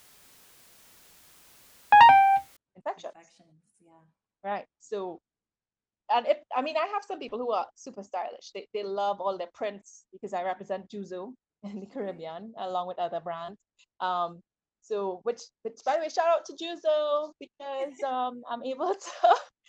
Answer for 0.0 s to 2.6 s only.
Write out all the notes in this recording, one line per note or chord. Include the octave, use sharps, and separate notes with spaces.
G#5
A#5
G5